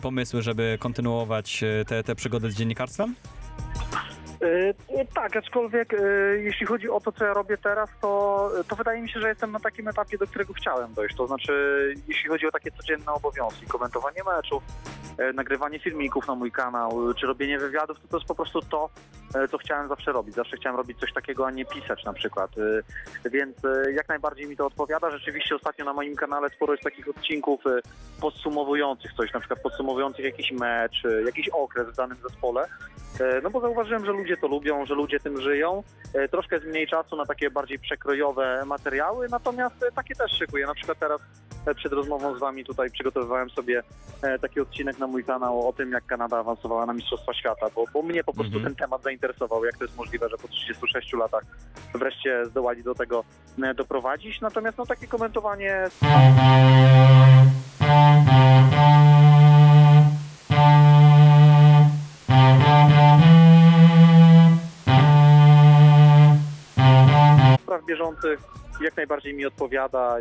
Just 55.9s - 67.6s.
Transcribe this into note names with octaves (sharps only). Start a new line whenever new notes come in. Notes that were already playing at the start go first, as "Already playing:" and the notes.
D3
C3
C3
D3
C3
D3
D3
C3
D3
D3
E3
C3
D3
C3
D3
C3